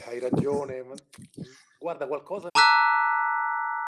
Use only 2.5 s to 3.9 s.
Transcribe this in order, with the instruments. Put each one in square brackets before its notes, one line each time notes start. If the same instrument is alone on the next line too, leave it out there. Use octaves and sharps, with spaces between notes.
[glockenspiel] A5 A#5 D6 E6 F#6 B6